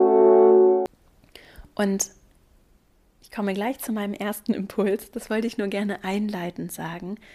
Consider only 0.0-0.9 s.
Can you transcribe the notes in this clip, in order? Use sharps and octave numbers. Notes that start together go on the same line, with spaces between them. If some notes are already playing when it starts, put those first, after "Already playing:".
Already playing: A3 C#4 F#4